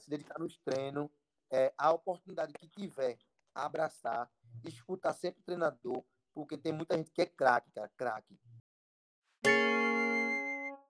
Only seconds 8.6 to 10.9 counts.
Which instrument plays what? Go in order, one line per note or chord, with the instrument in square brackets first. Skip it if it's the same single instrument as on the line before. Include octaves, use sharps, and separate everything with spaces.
[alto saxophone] A#3 [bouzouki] C#4 [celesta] G#4 A6 C#7 [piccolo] C7